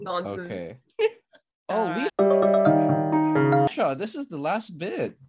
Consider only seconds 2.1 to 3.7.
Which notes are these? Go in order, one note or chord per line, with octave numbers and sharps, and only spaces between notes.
G3 D5 E5
C#5 D#5
G3 D5 E5
D5 E5
D#3 D#5 F5
D#3
D#4
C#3
F5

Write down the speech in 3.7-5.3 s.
Lisha, this is the last bit.